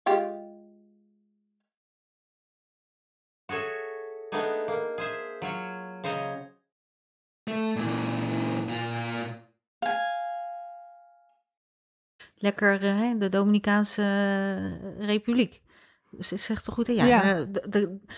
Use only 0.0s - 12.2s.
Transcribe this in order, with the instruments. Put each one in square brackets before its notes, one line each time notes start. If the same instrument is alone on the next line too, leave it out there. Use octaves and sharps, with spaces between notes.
[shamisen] G#3 F4 G4
[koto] F#4 G#4 A4 C#5 E5
A3 B3 D4 D#4 G#4
A#3
G#4 C5 E5
F#3 F4 C#5
C#3 C5 C#5 D#5 A#5
[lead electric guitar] A3
A#2 E3
A#2 F4
[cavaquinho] F5 G#5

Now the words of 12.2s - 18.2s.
Lekker uh, de Dominicaanse uh, Republiek. Dus is echt toch goed? Ja, de-